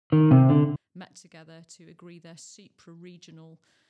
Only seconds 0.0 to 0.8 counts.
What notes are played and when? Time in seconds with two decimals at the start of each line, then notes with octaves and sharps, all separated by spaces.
0.12 D#3
0.31 C3
0.49 D3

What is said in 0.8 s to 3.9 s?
met together to agree their supra regional